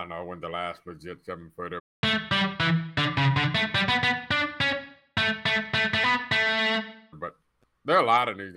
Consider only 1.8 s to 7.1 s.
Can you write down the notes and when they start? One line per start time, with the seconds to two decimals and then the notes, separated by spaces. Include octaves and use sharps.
2.04 A3
2.32 G3
2.60 E3
2.98 D3
3.18 C#3
3.37 D3
3.55 A3
3.75 G3
3.89 B3
4.04 B3
4.31 D4
4.61 C#4
5.18 A3
5.46 A3
5.74 A3
5.94 A3
6.04 B3
6.32 A3